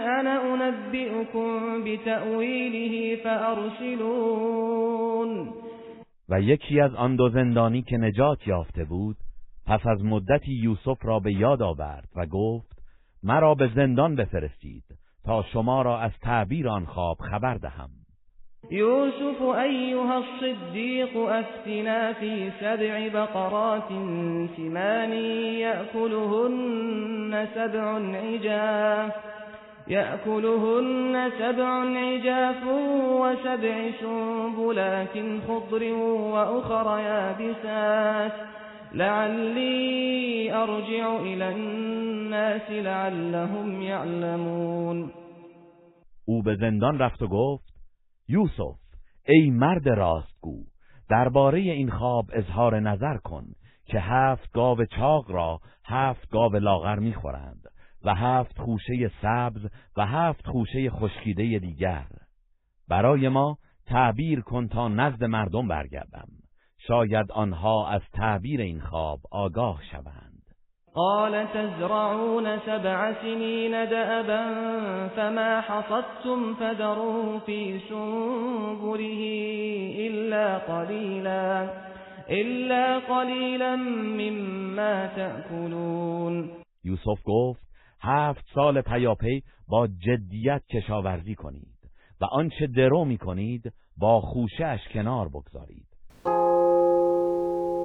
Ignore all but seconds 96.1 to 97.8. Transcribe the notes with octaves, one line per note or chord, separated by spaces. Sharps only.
F3 G#4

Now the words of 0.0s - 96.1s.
أنا أنبئكم بتأويله فأرسلون. و یکی از آن دو زندانی که نجات یافته بود پس از مدتی یوسف را به یاد آورد و گفت مرا به زندان بفرستید تا شما را از تعبیر آن خواب خبر دهم. يوسف أيها الصديق أفتنا في سبع بقرات سمان يأكلهن سبع عجاف يأكلهن سبع عجاف وسبع سنبلات خضر وأخر يابسات لعلي أرجع إلى الناس لعلهم يعلمون. أو به زندان رفت و گفت یوسف ای مرد راستگو درباره این خواب اظهار نظر کن که هفت گاو چاق را هفت گاو لاغر می‌خورند و هفت خوشه سبز و هفت خوشه خشکیده دیگر. برای ما تعبیر کن تا نزد مردم برگردم. شاید آنها از تعبیر این خواب آگاه شوند. قال تزرعون سبع سنين دأبا فما حصدتم فذروا في سنبله إلا قليلا إلا قليلا مما تأكلون. یوسف گفت هفت سال پیاپی با جدیت کشاورزی کنید و آنچه درو می کنید با خوشش کنار بگذارید